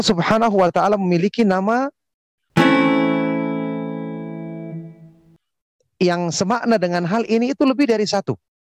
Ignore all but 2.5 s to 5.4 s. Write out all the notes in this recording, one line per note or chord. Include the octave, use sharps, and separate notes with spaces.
E3 A3 C4 C#4 E4